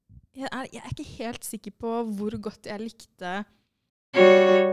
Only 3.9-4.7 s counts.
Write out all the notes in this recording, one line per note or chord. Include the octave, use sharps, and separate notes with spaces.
G3 F#4 C#5